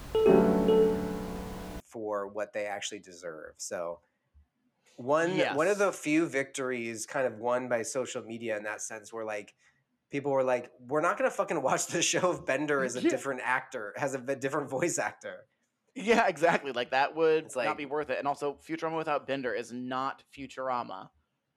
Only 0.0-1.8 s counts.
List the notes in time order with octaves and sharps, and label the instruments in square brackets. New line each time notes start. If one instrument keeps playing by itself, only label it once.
[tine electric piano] A4
[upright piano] G2 D3 F#3 A3 C#4 [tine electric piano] G4
[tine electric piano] A4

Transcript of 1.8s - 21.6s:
for what they actually deserve. So one Yes. one of the few victories kind of won by social media in that sense where like people were like we're not going to fucking watch the show if bender is a Yeah. different actor has a different voice actor Yeah, exactly. Like that would like- not be worth it. And also, Futurama without Bender is not Futurama.